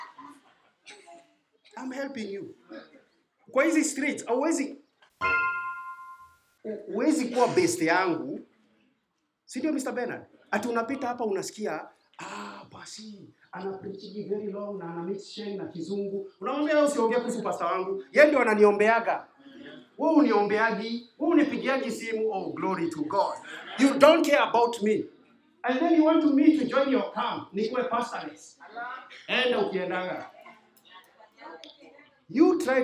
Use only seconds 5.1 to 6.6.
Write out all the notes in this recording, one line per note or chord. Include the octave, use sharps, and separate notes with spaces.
C6 F6 C7 D#7 E7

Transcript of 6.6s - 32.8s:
huwezi kuwa best yangu si ndio Mr. Bernard? Ati unapita hapa unasikia ah, basi ana preaching very long na ana mix sheng na kizungu. Unamwambia usiongee kuhusu pastor wangu. Yeye ndio ananiombeaga. Wewe uniombeagi, wewe unipigiagi simu. Oh, glory to God. You don't care about me. And then you want to me to join your camp. Nikuwe pastorless. Enda ukiendaga. You try